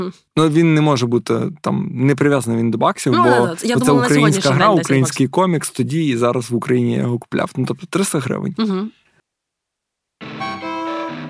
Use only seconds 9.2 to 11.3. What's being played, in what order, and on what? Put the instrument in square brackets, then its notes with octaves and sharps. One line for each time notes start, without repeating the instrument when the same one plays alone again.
[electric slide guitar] C3 D#3 A3
[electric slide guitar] G2 E4 [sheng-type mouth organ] G5 C#6
[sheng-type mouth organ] E4 [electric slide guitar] C5
[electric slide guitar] A#4 C#5 D5
D#3 B3 D#4